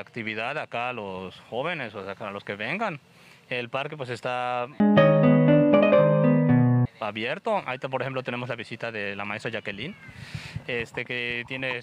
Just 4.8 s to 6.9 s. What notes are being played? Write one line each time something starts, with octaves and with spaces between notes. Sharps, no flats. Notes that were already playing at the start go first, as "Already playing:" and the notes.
Already playing: G#3 D4
D#3 C#5 D#5
B3
D4
G#3 D5
D#5
C5 D5
D#3
B3
B2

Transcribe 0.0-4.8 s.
actividad acá a los jóvenes, o sea, a los que vengan. El parque pues está